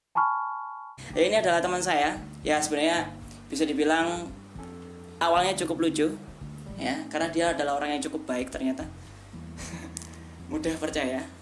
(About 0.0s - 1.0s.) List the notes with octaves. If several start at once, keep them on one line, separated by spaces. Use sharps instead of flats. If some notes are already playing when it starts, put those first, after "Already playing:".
G#5 A5 B5 C#6 F6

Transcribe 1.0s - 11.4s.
Ya, ini adalah teman saya. Ya sebenarnya bisa dibilang awalnya cukup lucu ya. Karena dia adalah orang yang cukup baik ternyata. Mudah percaya.